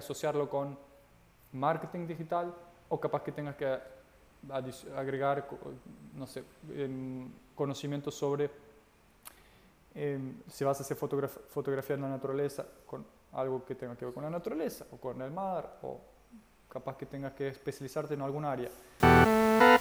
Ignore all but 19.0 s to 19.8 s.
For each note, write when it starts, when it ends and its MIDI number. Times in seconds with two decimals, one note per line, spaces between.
19.03 19.24 40
19.03 19.24 47
19.03 19.24 67
19.03 19.24 69
19.03 19.24 78
19.25 19.59 57
19.60 19.76 59
19.60 19.76 69
19.60 19.76 71
19.60 19.76 77
19.60 19.76 82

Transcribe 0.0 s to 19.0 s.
asociarlo con marketing digital o capaz que tengas que agregar, no sé, conocimientos sobre em, si vas a hacer fotografía en la naturaleza, con algo que tenga que ver con la naturaleza o con el mar, o capaz que tengas que especializarte en algún área,